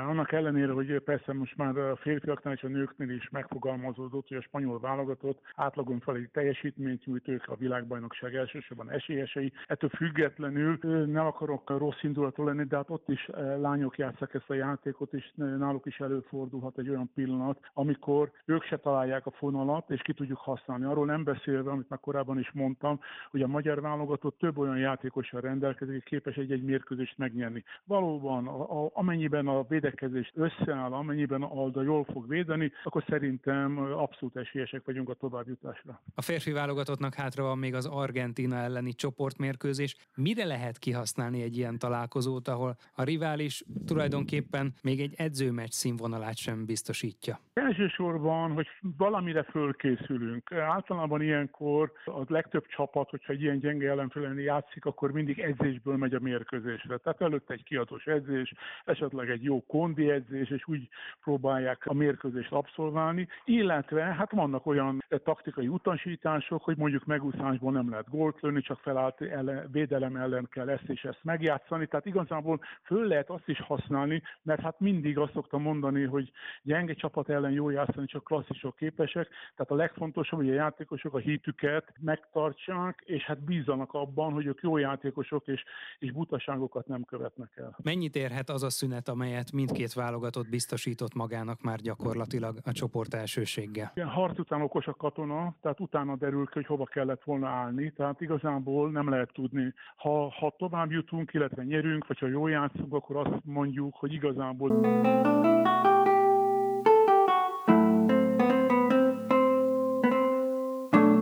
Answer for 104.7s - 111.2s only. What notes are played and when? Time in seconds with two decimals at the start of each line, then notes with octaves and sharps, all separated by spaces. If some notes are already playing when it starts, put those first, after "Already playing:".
Already playing: B2 A3
104.84 B3
105.04 C4
105.25 D4
105.44 E4
105.65 F#4
105.85 G4
106.06 G4
106.86 A4
107.08 G4
107.28 F#4
107.68 A2 F#3 A3 E4
108.09 C4
108.40 B3
108.50 C4
108.70 B3
108.90 C4
109.31 C4
110.04 B3
110.11 C4
110.93 B2 F#3 A3 D4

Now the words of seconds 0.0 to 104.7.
Annak ellenére, hogy persze most már a férfiaknál és a nőknél is megfogalmazódott, hogy a spanyol válogatott átlagon felé teljesítményt nyújt ők a világbajnokság elsősorban esélyesei. Ettől függetlenül nem akarok rossz indulatú lenni, de hát ott is lányok játszák ezt a játékot, és náluk is előfordulhat egy olyan pillanat, amikor ők se találják a fonalat, és ki tudjuk használni. Arról nem beszélve, amit már korábban is mondtam, hogy a magyar válogatott több olyan játékossal rendelkezik, hogy képes egy-egy mérkőzést megnyerni. Valóban, a, a, amennyiben a védekezés összeáll, amennyiben Alda jól fog védeni, akkor szerintem abszolút esélyesek vagyunk a továbbjutásra. A férfi válogatottnak hátra van még az Argentina elleni csoportmérkőzés. Mire lehet kihasználni egy ilyen találkozót, ahol a rivális tulajdonképpen még egy edzőmeccs színvonalát sem biztosítja? Elsősorban, hogy valamire fölkészülünk. Általában ilyenkor a legtöbb csapat, hogyha egy ilyen gyenge ellenfélen játszik, akkor mindig edzésből megy a mérkőzésre. Tehát előtte egy kiadós edzés, esetleg egy jó kondi edzés, és úgy próbálják a mérkőzést abszolválni, illetve hát vannak olyan taktikai utasítások, hogy mondjuk megúszásból nem lehet gólt lőni, csak felállt ellen, védelem ellen kell ezt és ezt megjátszani. Tehát igazából föl lehet azt is használni, mert hát mindig azt szoktam mondani, hogy gyenge csapat ellen jó játszani, csak klasszisok képesek. Tehát a legfontosabb, hogy a játékosok a hitüket megtartsák, és hát bízzanak abban, hogy ők jó játékosok, és, és butaságokat nem követnek el. Mennyit érhet az a szünet, amelyet mindkét válogatott biztosított magának már gyakorlatilag a csoport elsőséggel? Igen, harc után okos a katona, tehát utána derül ki, hogy hova kellett volna állni, tehát igazából nem lehet tudni. Ha, ha tovább jutunk, illetve nyerünk, vagy ha jól játszunk, akkor azt mondjuk, hogy igazából